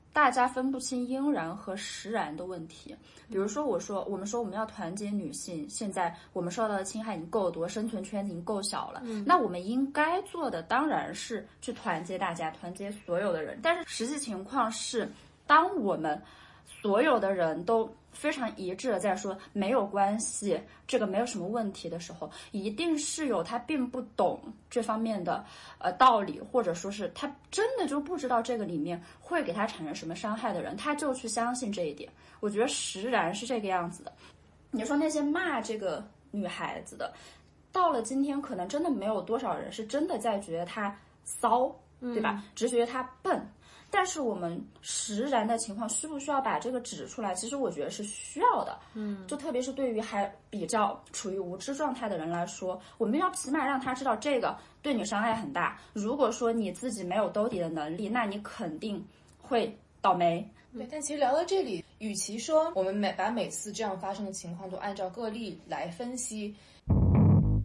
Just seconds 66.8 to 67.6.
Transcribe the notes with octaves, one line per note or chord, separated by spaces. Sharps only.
F1 B1 F#2
G2 C#3 E3 G#3
G#1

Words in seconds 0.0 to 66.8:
大家分不清应然和实然的问题，比如说，我说我们说我们要团结女性，现在我们受到的侵害已经够多，生存圈子已经够小了，那我们应该做的当然是去团结大家，团结所有的人。但是实际情况是，当我们所有的人都。非常一致的在说没有关系，这个没有什么问题的时候，一定是有他并不懂这方面的呃道理，或者说是他真的就不知道这个里面会给他产生什么伤害的人，他就去相信这一点。我觉得实然是这个样子的。你说那些骂这个女孩子的，到了今天可能真的没有多少人是真的在觉得她骚，对吧？只觉得她笨。但是我们实然的情况需不需要把这个指出来？其实我觉得是需要的。嗯，就特别是对于还比较处于无知状态的人来说，我们要起码让他知道这个对你伤害很大。如果说你自己没有兜底的能力，那你肯定会倒霉。对，但其实聊到这里，与其说我们每把每次这样发生的情况都按照个例来分析，